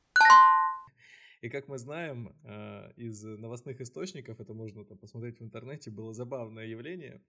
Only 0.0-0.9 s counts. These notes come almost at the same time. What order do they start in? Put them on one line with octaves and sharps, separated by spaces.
F#6 A5 A#6 C6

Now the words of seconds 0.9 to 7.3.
и как мы знаем а, из новостных источников, это можно там посмотреть в интернете, было забавное явление.